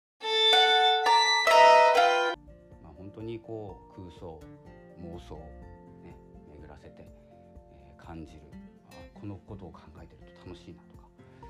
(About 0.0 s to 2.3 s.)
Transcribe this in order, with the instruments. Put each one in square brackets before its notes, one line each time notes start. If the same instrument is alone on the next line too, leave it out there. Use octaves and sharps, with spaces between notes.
[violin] A4 A6
[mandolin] F#5
[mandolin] A5 A#5 D6 [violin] B6
[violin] B4 D#5 [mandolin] E5 A#5
[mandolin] F4 B4 [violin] G5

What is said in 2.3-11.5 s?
まあ、本当にこう空想妄想、ね、巡らせて、えー、感じる。あこのことを考えてると楽しいなとか、